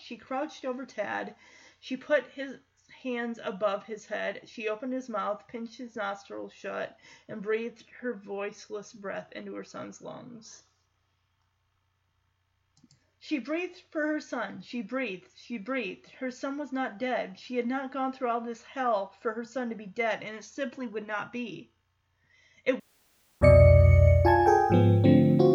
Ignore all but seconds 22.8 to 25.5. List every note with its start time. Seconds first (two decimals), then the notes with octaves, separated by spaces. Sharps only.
23.41 C2 F2 B2 D5 D#5 C#7
24.25 F4 G#5 A5 G#6
24.46 G#4 A4 G5
24.70 G#2 F3 B3
25.04 D3 F3 A3 C4
25.39 C4 F4 F#4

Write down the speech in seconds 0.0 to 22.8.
She crouched over Tad. She put his hands above his head. She opened his mouth, pinched his nostrils shut, and breathed her voiceless breath into her son's lungs. She breathed for her son. She breathed. She breathed. Her son was not dead. She had not gone through all this hell for her son to be dead, and it simply would not be. It